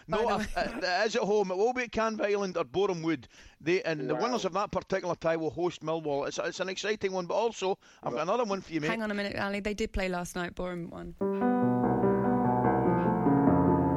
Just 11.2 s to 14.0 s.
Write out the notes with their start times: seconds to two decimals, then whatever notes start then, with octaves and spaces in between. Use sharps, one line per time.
11.21 G3
11.41 B3
11.62 B2
11.83 C2
12.03 G3
12.24 B3
12.44 B2
12.64 C2
12.85 F3
13.05 A3
13.26 C#3
13.47 F2
13.68 F3